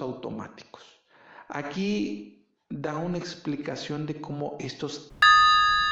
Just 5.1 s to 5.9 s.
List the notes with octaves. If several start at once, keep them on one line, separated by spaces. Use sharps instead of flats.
D#6 G#6 A6